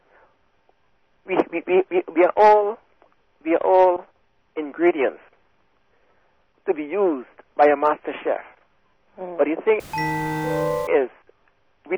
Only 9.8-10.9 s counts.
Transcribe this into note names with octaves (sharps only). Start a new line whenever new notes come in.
D#3 A5 B6
B4 C5 D5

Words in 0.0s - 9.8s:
we, we, we, we are all we are all ingredients to be used by a master chef. Mm. But the thing